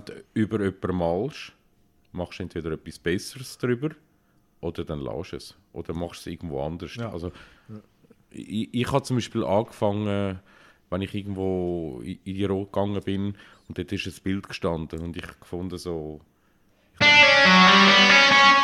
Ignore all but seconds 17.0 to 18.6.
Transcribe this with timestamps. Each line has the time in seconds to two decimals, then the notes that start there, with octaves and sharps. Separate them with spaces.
17.02 D4
17.23 C#4
17.45 F#3
17.67 G3
17.87 B3
18.09 C#4
18.31 C#4